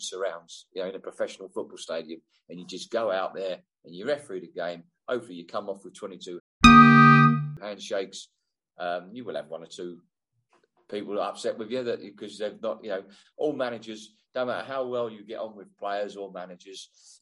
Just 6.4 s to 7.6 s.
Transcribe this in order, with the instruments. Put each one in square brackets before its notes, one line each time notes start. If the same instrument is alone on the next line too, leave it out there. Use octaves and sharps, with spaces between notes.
[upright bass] D3 [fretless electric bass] A#3 [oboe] G4 [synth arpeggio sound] D#6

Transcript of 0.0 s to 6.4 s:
surrounds, you know, in a professional football stadium, and you just go out there and you referee the game. Hopefully, you come off with 22